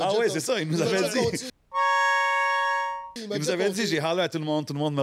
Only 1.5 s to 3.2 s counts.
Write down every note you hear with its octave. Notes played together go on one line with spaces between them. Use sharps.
C#5 A#5 C#6